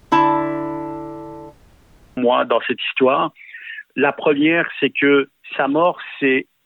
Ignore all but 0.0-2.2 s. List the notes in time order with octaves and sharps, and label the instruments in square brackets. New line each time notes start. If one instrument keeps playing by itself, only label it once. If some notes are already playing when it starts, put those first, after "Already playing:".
[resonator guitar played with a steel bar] D3 E4 A5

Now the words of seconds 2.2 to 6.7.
moi dans cette histoire. La première, c'est que sa mort c'est,